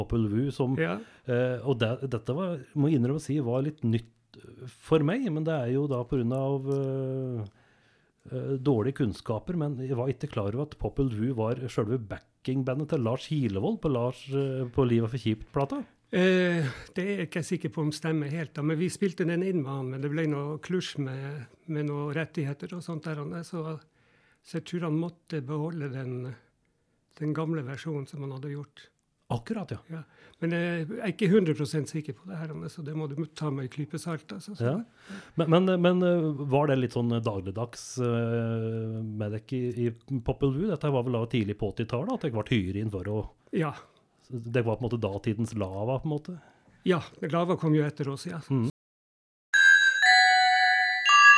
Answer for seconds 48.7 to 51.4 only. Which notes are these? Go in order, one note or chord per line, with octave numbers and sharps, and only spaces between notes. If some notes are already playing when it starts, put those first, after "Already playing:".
G6 G#6
F#5 A6 B6
D6 G#6 F7